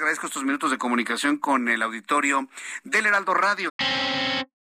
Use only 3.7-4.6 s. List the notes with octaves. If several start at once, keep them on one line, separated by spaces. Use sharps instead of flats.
C4 C#4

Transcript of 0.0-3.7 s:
agradezco estos minutos de comunicación con el auditorio del Heraldo Radio.